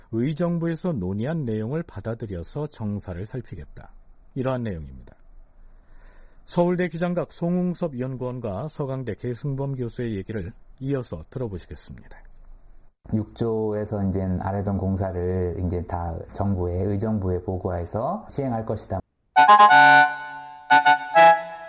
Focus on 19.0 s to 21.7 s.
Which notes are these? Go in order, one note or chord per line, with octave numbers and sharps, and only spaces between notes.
F#5 A5
G#5 C6
G#5 C6
F#5 A5
F#5 A5
F#5 A5
E5 G#5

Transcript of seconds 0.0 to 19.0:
의정부에서 논의한 내용을 받아들여서 정사를 살피겠다. 이러한 내용입니다. 서울대 규장각 송웅섭 연구원과 서강대 계승범 교수의 얘기를 이어서 들어보시겠습니다. 6조에서 이제 아래던 공사를 이제 다 정부에 의정부에 보고해서 시행할 것이다.